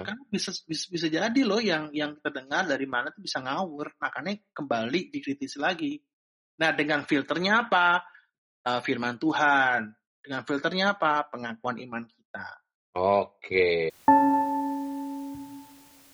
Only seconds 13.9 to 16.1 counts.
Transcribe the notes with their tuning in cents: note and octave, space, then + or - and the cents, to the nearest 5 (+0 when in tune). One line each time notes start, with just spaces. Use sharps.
C#4 +0 A5 +0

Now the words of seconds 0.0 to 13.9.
kan bisa, bisa bisa jadi loh yang yang kita dengar dari mana tuh bisa ngawur makanya kembali dikritisi lagi nah dengan filternya apa uh, firman Tuhan dengan filternya apa pengakuan iman kita Oke.